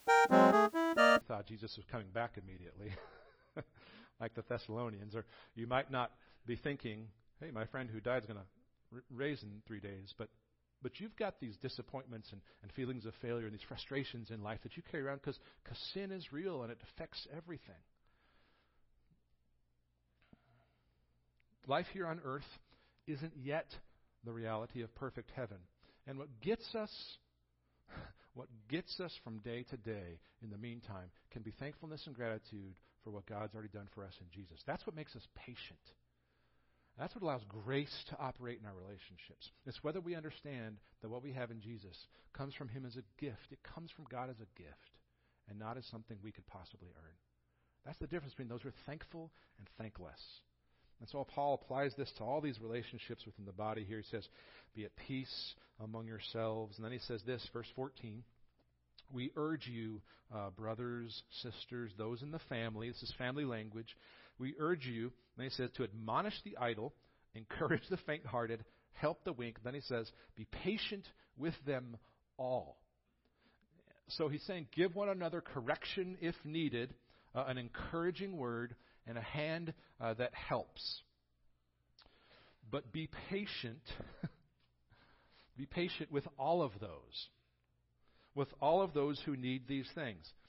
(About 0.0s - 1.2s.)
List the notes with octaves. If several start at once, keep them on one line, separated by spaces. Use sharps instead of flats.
A#4 G5
F#3 G#3 C4
A3 G#4
E4
A#3 D5 D#5 F6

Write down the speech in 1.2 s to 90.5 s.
thought Jesus was coming back immediately. like the Thessalonians. Or you might not be thinking, hey, my friend who died is going to raise in three days. But, but you've got these disappointments and, and feelings of failure and these frustrations in life that you carry around because sin is real and it affects everything. Life here on earth isn't yet the reality of perfect heaven. And what gets us what gets us from day to day in the meantime can be thankfulness and gratitude for what God's already done for us in Jesus. That's what makes us patient. That's what allows grace to operate in our relationships. It's whether we understand that what we have in Jesus comes from Him as a gift. It comes from God as a gift and not as something we could possibly earn. That's the difference between those who are thankful and thankless. And so Paul applies this to all these relationships within the body here. He says, Be at peace among yourselves. And then he says this, verse 14. We urge you, uh, brothers, sisters, those in the family, this is family language. We urge you, then he says, to admonish the idle, encourage the faint hearted, help the weak. Then he says, be patient with them all. So he's saying, give one another correction if needed, uh, an encouraging word, and a hand uh, that helps. But be patient. be patient with all of those. With all of those who need these things.